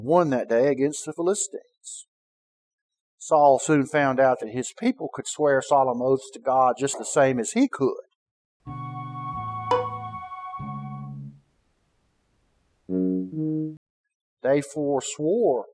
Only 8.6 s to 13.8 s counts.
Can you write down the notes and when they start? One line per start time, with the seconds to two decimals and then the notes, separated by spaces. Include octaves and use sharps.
8.67 B2 D3 F#5 C#6
9.33 E2 A2
9.71 B4
10.59 C#3 G#3 A3
12.89 F#2
13.33 D#3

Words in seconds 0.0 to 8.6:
won that day against the Philistines. Saul soon found out that his people could swear solemn oaths to God just the same as he could.